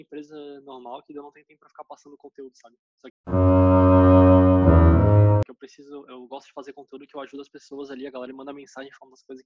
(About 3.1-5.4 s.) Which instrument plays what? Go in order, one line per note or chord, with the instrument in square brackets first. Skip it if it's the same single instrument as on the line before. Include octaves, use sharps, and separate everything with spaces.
[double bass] F#2
E2
G#2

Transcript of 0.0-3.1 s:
empresa normal que eu não tenho tempo para ficar passando conteúdo, sabe? Só